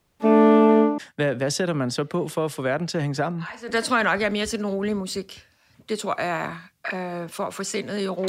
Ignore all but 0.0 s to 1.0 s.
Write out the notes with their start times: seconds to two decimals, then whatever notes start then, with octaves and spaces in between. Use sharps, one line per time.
0.24 A3 D4